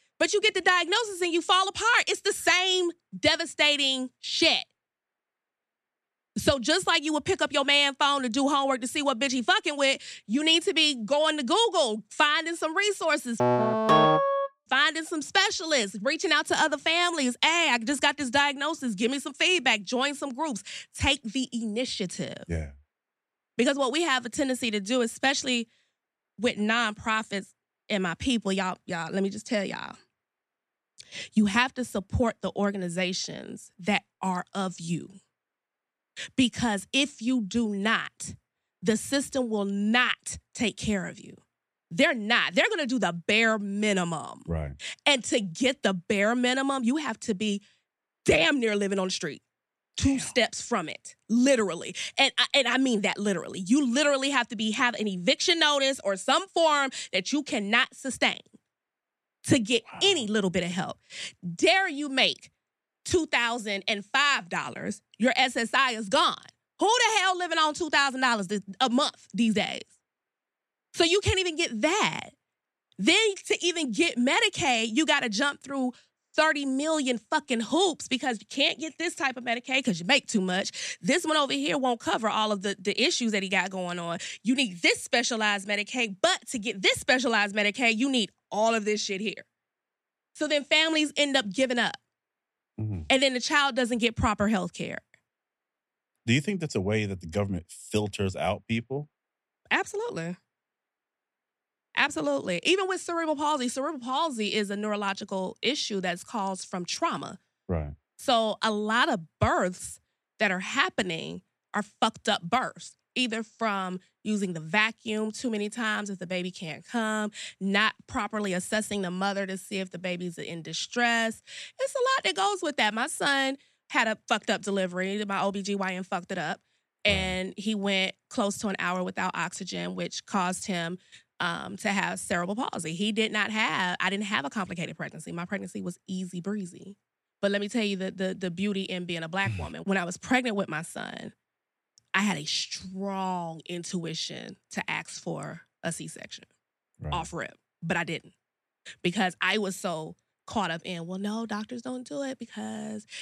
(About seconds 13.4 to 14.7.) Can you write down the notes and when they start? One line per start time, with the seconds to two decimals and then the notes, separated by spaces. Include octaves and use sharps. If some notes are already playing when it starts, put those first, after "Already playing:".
Already playing: B2
13.59 A3
13.89 D#3 C#5